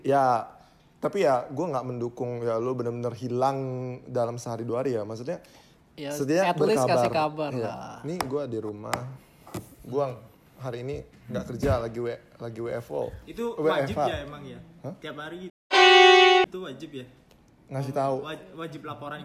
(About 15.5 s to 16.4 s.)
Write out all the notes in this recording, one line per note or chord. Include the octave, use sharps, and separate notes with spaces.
F#4 G4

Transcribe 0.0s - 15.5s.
ya, tapi ya gue nggak mendukung ya lu bener-bener hilang dalam sehari dua hari ya. Maksudnya Ya, setidaknya at least kasih kabar Iya. lah. Ini gue di rumah, gue hari ini nggak kerja lagi w lagi WFO. itu wajib ya emang ya? Tiap hari